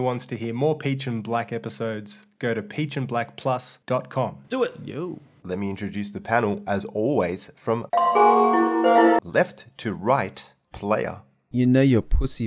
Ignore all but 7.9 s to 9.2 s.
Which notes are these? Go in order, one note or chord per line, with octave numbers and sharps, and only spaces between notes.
F5 C6
A#3 F#4 G#4 G#5
E4
A#3 A#4 C5 F5
E4 A4 F5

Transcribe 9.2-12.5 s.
left to right player. You know your pussy